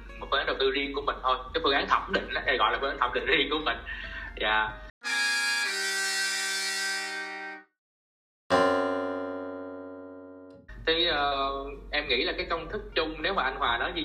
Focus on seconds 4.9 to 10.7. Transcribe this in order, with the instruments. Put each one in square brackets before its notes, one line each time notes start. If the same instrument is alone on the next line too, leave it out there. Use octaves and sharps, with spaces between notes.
[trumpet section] A#3 C4 F4 G#5 A#5 D6
G3 D#4 F#4 G4
[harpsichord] F#2 C4